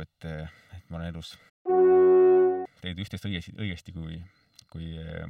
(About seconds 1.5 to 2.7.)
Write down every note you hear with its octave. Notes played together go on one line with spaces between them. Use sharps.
F#2 F#4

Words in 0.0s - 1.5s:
et, et ma olen elus